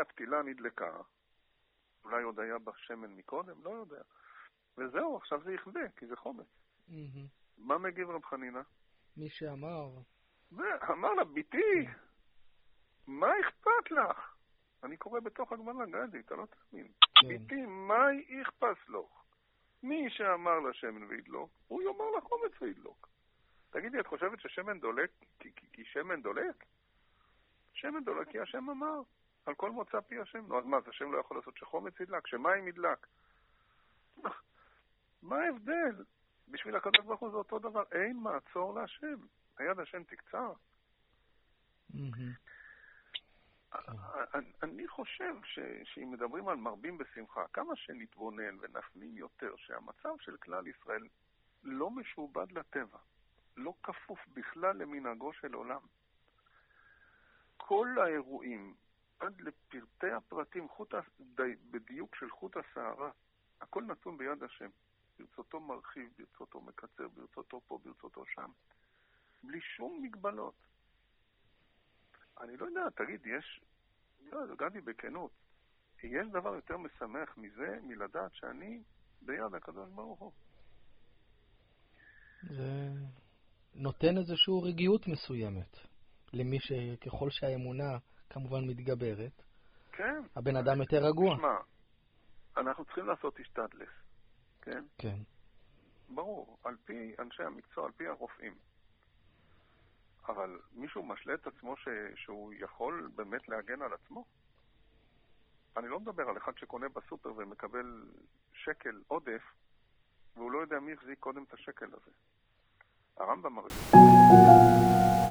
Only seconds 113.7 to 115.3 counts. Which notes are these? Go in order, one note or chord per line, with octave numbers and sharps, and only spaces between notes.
B2 F#3 G#5
A#2 F#3 F#5
F5